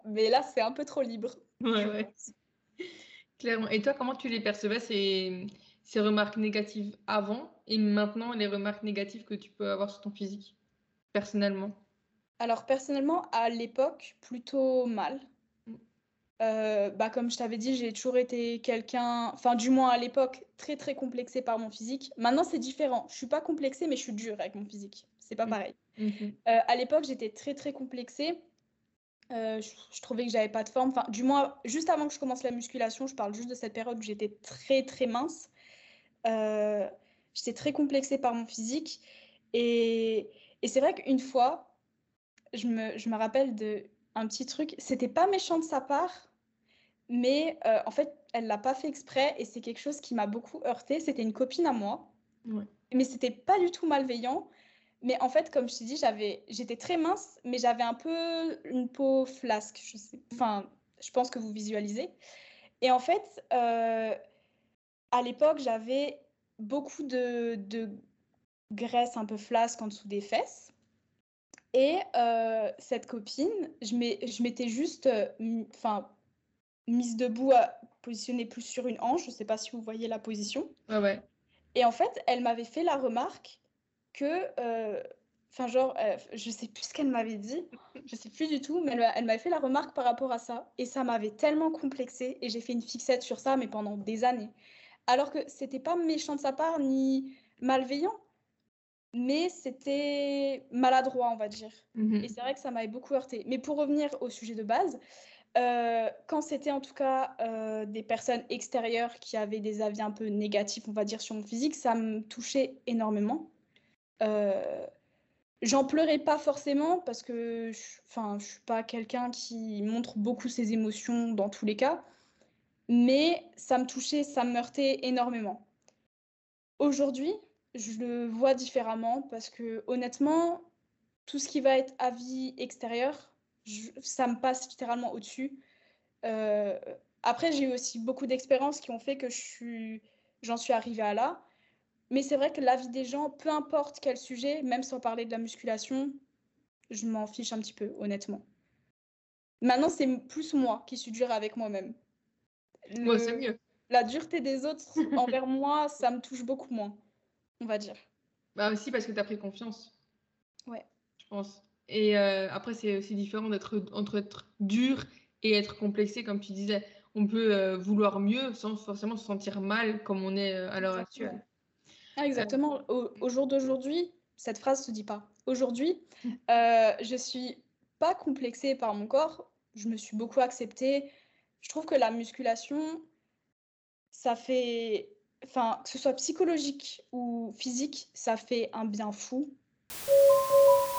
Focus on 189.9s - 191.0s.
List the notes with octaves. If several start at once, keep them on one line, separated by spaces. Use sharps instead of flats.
C#5
C6
C#5
B5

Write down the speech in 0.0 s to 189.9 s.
Mais là, c'est un peu trop libre. Ouais, ouais. Clairement. Et toi, comment tu les percevais, ces, ces remarques négatives avant et maintenant les remarques négatives que tu peux avoir sur ton physique, personnellement? Alors, personnellement, à l'époque, plutôt mal. Euh, bah, comme je t'avais dit, j'ai toujours été quelqu'un, enfin du moins à l'époque, très très complexé par mon physique. Maintenant c'est différent. Je suis pas complexée, mais je suis dure avec mon physique. C'est pas mm. pareil. Mm-hmm. Euh, à l'époque, j'étais très très complexée euh, je, trouvais que j'avais pas de forme. Enfin, du moins, juste avant que je commence la musculation, je parle juste de cette période où j'étais très très mince. J'étais très complexée par mon physique. Et, et c'est vrai qu'une fois, je me, je me rappelle d'un petit truc. C'était pas méchant de sa part, mais euh, en fait, elle l'a pas fait exprès et c'est quelque chose qui m'a beaucoup heurté. C'était une copine à moi, ouais. mais c'était pas du tout malveillant. Mais en fait, comme je t'ai dit, j'avais, j'étais très mince, mais j'avais un peu une peau flasque. Je sais, enfin, je pense que vous visualisez. Et en fait, euh, à l'époque, j'avais beaucoup de, de, graisse un peu flasque en dessous des fesses. Et euh, cette copine, je m'étais juste, enfin, mise debout, positionnée plus sur une hanche. Je ne sais pas si vous voyez la position. Ouais, ouais. Et en fait, elle m'avait fait la remarque que, euh, enfin, genre, euh, je sais plus ce qu'elle m'avait dit, je sais plus du tout, mais elle, m'avait fait la remarque par rapport à ça, et ça m'avait tellement complexé, et j'ai fait une fixette sur ça, mais pendant des années. Alors que c'était pas méchant de sa part, ni malveillant, mais c'était maladroit, on va dire. Mhm. Et c'est vrai que ça m'avait beaucoup heurté. Mais pour revenir au sujet de base, euh, quand c'était en tout cas des personnes extérieures qui avaient des avis un peu négatifs, on va dire, sur mon physique, ça me touchait énormément. Euh, j'en pleurais pas forcément parce que enfin, je suis pas quelqu'un qui montre beaucoup ses émotions dans tous les cas, mais ça me touchait, ça me heurtait énormément. Aujourd'hui, je le vois différemment parce que honnêtement, tout ce qui va être avis extérieur, ça me passe littéralement au-dessus. Euh, après, j'ai eu aussi beaucoup d'expériences qui ont fait que j'en suis arrivée à là. Mais c'est vrai que l'avis des gens, peu importe quel sujet, même sans parler de la musculation, je m'en fiche un petit peu, honnêtement. Maintenant, c'est plus moi qui suis dure avec moi-même. Moi, c'est mieux. La dureté des autres envers moi, ça me touche beaucoup moins, on va dire. Bah aussi parce que tu as pris confiance. Ouais. Je pense. Et euh, après, c'est aussi différent d'être entre être dur et être complexé, comme tu disais. On peut euh, vouloir mieux sans forcément se sentir mal comme on est euh, à l'heure actuelle. Ah, exactement. Au, jour d'aujourd'hui, cette phrase se dit pas. Aujourd'hui, euh, je suis pas complexée par mon corps. Je me suis beaucoup acceptée. Je trouve que la musculation, ça fait, enfin, que ce soit psychologique ou physique, ça fait un bien fou.